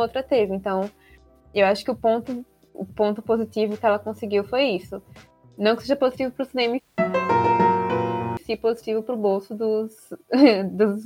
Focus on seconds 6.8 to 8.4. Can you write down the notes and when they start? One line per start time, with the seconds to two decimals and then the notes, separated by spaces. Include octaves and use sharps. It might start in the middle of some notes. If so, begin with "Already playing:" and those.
6.98 F#3 E5
7.14 C5
7.29 A#2 A#4
7.44 A#4
7.59 F#3 A#4
7.90 A#2 B4
8.20 A#2